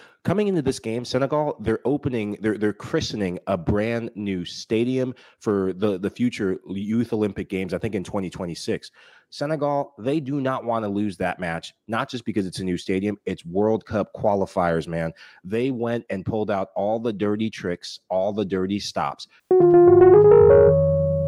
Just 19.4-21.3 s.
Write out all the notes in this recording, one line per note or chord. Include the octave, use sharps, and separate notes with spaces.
F#4
D#3 F4
F4
G#2 F#4
F#4
D#3 G#4
G#4
A#4
F2
C#5
D#3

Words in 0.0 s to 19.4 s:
coming into this game, Senegal, they're opening, they're they're christening a brand new stadium for the the future Youth Olympic Games. I think in 2026. Senegal, they do not want to lose that match, not just because it's a new stadium, it's World Cup qualifiers, man. They went and pulled out all the dirty tricks, all the dirty stops.